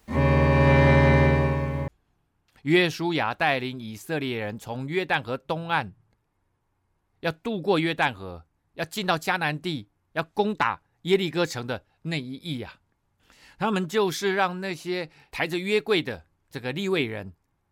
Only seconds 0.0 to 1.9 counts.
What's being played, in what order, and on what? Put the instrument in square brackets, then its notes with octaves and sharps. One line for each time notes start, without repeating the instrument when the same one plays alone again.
[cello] D#2 C#3